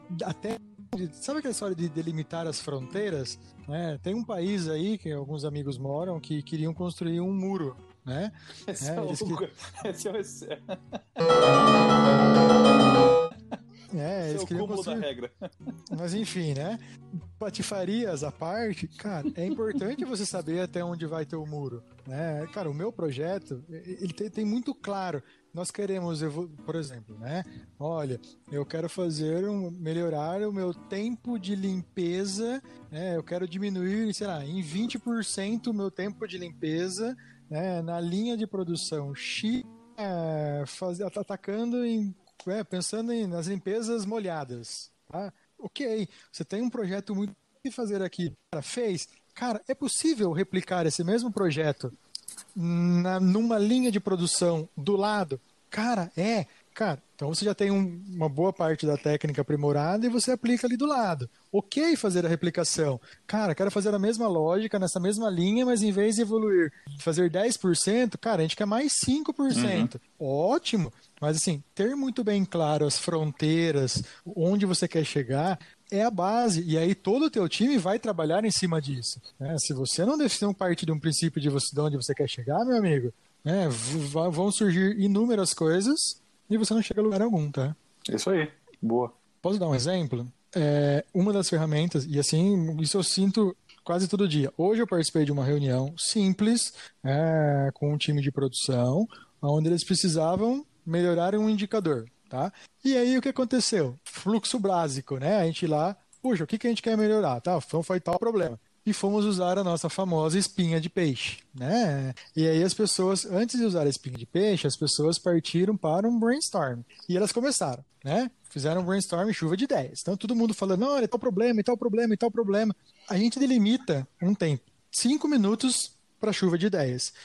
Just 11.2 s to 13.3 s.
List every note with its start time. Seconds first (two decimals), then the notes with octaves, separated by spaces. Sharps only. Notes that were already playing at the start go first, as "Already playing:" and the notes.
Already playing: E3
11.29 D2 E5
11.42 C#3 D#5
11.54 D2 D5
11.67 D#5
11.74 E3
11.89 D2 E5
12.05 C#3
12.19 D2
12.34 E3 F5
12.49 D2 E5
12.64 C#3 D#5
12.79 C2 D#5
12.94 E3